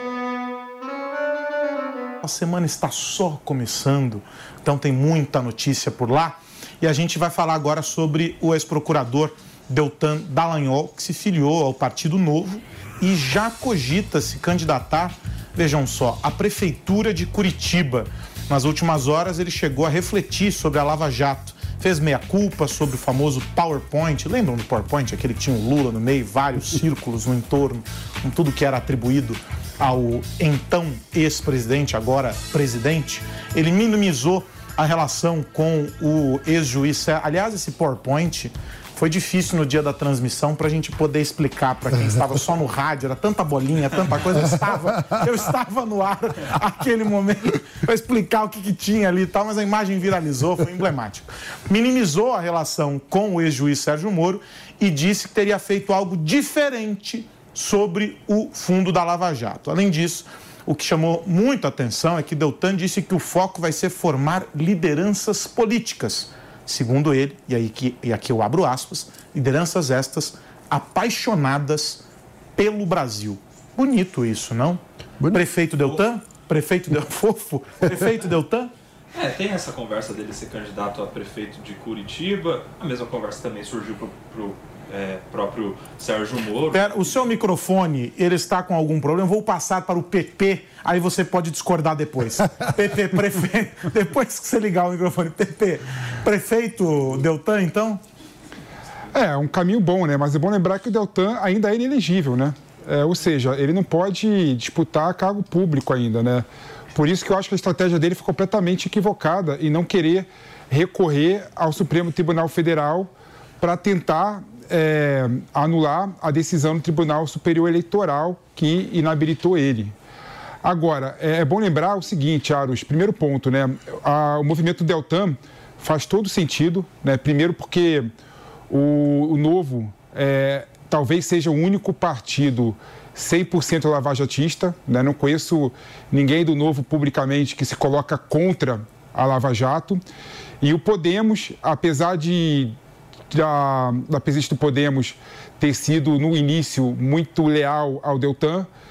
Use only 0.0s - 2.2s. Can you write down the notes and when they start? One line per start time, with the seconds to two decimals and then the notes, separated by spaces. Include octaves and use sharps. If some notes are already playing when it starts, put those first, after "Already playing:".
Already playing: B3
0.82 C4
0.88 C#4
1.11 D4
1.34 D4
1.50 D4
1.63 C#4
1.75 C4
1.94 B3